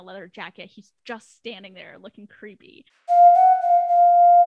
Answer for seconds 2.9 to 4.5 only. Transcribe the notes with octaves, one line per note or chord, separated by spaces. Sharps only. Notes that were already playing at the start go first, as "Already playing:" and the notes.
F5
F#5
F5
F5